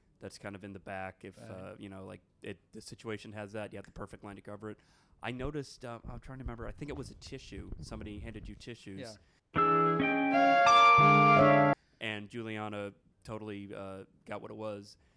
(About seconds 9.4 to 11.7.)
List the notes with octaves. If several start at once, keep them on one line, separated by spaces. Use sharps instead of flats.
E3 D4 G#4 E6
C#4 D#5 G5
C#5 F5
A#4 A5 D6
D3 G#3 F5
D4 C#5 E5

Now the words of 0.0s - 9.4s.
that's kind of in the back. If Right. uh, you know, like it, the situation has that, you have the perfect line to cover it. I noticed. Uh, I'm trying to remember. I think it was a tissue. Somebody handed you tissues, Yeah.